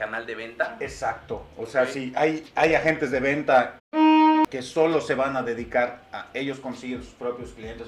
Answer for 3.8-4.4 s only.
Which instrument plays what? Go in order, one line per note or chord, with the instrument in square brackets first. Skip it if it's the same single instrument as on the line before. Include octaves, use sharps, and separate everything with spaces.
[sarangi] D#4